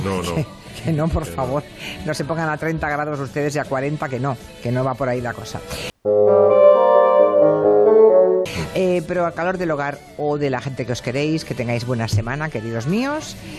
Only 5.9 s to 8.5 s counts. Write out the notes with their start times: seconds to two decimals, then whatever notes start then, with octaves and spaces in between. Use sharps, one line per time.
6.04 G#2
6.27 G3
6.49 G3 C5 D5
6.73 A#3
6.95 G3
7.18 G#2
7.41 D#3
7.63 G#2
7.86 A3
8.09 F#3